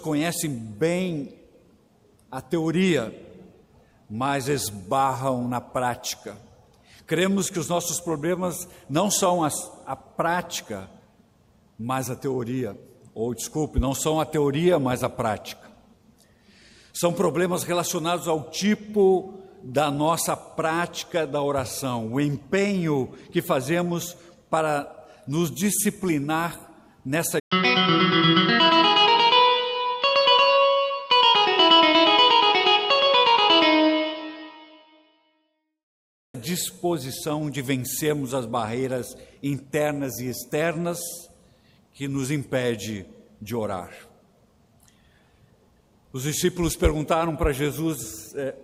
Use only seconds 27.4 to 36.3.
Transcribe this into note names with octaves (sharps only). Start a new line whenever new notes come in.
F#3
B3
F#3
E3
F#3
E3
E3
F#3
A#3
E4
E4
G#4
G#4
A#4
A#4
B4
C#5
C#5
B4
C#5
B4
A#4
G#4
F#4
E4
E4
D#4
E4
G#4
B4
A#4
G#4
F#4
G#4
C#5
C#5
B4
A#4
G#4
E4
D#4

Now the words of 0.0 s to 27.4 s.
conhecem bem a teoria, mas esbarram na prática. Cremos que os nossos problemas não são a, a prática, mas a teoria. Ou, desculpe, não são a teoria, mas a prática. São problemas relacionados ao tipo da nossa prática da oração, o empenho que fazemos para nos disciplinar nessa